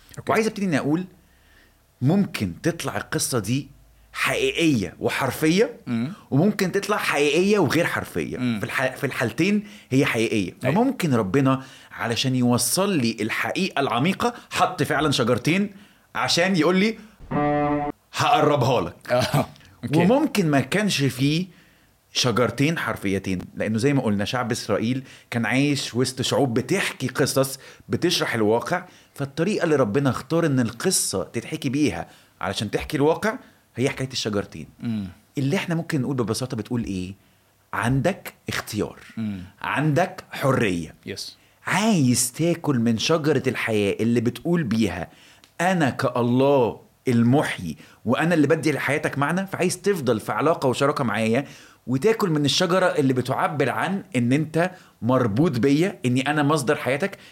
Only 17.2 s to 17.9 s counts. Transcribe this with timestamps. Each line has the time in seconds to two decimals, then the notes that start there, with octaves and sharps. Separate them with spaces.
17.33 D3